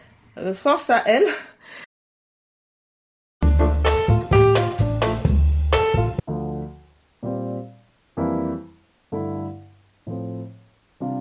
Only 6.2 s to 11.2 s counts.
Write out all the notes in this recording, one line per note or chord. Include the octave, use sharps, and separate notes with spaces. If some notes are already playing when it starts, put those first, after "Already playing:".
D2 D3 F3
A#2 G3 C4
F2 E3 G3 A#3 E4
G2 D3 A3 E4
A2 F3 A3 C4
C3 G3 D4 F4